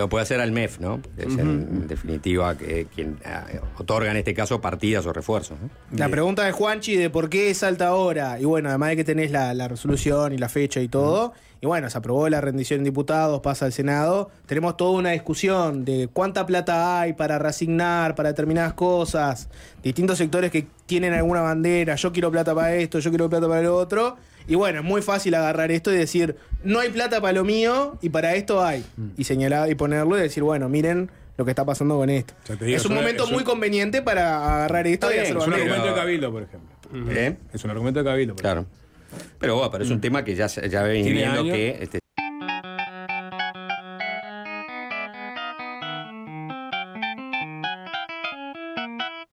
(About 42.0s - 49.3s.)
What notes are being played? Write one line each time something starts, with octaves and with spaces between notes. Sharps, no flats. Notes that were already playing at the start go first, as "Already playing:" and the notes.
D4 G5 A5
F#3
G#5 A#5
F#3
G5 A5
F#3
F#3 G5 A5
F#3
F#5 G#5
F#3
F5 G5
F#3
G#3 E5 F#5
G#3
D#4
B3
G#3 D5 E5
B3
D#4 D#5 F5
B3
D#3 E5 F#5
A3
D#3
C4
F#3 F5 G5
A3
G5 A5
C4
G5 A5
D#3
F#3 F#5 G#5
E4
F5 G5
E4
D#5 F5
C#4
E4
A#3 E5 F#5
E4 E5 F#5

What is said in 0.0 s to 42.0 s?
lo puede hacer al MEF, ¿no? Que es en, en definitiva que, quien eh, otorga en este caso partidas o refuerzos. ¿no? La pregunta de Juanchi de por qué salta ahora. Y bueno, además de que tenés la, la resolución y la fecha y todo. Y bueno, se aprobó la rendición en diputados, pasa al Senado. Tenemos toda una discusión de cuánta plata hay para reasignar, para determinadas cosas. Distintos sectores que tienen alguna bandera. Yo quiero plata para esto, yo quiero plata para lo otro. Y bueno, es muy fácil agarrar esto y decir, no hay plata para lo mío y para esto hay. Y señalar y ponerlo y decir, bueno, miren lo que está pasando con esto. te digo, es un momento es un- muy conveniente para agarrar esto Está y bien, hacerlo Es un argumento de cabildo, por ejemplo. ¿Eh? Es un argumento de cabildo. por Claro. Pero bueno, pero es un tema que ya, se- ya ven Tiene viendo que este,